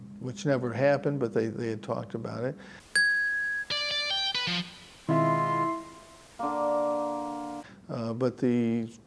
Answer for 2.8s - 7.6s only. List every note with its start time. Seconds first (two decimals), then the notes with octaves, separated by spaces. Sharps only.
2.96 G#6
3.71 D5
3.91 D5
4.10 G5
4.35 B4
4.47 F3
5.09 B2 D#3 G#3 C4 E4 F4 E5 C6
6.39 D3 A#3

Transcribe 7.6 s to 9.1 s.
Uh, but the